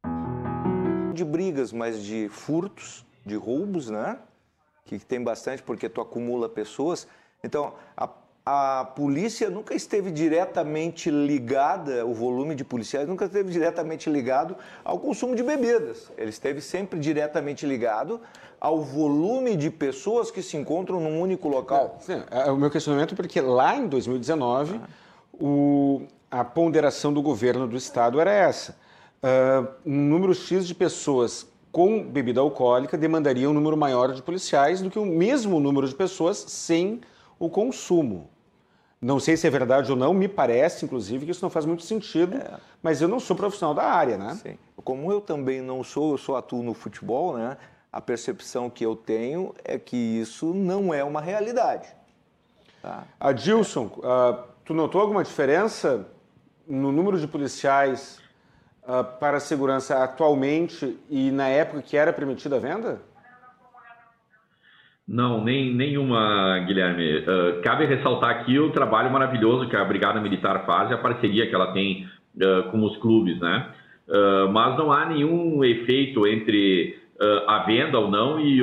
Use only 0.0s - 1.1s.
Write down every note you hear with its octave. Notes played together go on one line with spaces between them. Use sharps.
E2
B2
E2
F#3
E4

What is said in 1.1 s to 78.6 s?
de brigas, mas de furtos, de roubos, né? Que tem bastante porque tu acumula pessoas. Então, a a polícia nunca esteve diretamente ligada, o volume de policiais nunca esteve diretamente ligado ao consumo de bebidas. Ele esteve sempre diretamente ligado ao volume de pessoas que se encontram num único local. É, sim, é o meu questionamento é porque lá em 2019 ah. o, a ponderação do governo do estado era essa. Uh, um número X de pessoas com bebida alcoólica demandaria um número maior de policiais do que o mesmo número de pessoas sem o consumo. Não sei se é verdade ou não, me parece, inclusive, que isso não faz muito sentido, é. mas eu não sou profissional da área, né? Sim. Como eu também não sou, eu só atuo no futebol, né? A percepção que eu tenho é que isso não é uma realidade. Tá? Adilson, uh, tu notou alguma diferença no número de policiais uh, para a segurança atualmente e na época que era permitida a venda? Não, nem, nenhuma, Guilherme. Uh, cabe ressaltar aqui o trabalho maravilhoso que a Brigada Militar faz e a parceria que ela tem uh, com os clubes, né? Uh, mas não há nenhum efeito entre a venda ou não e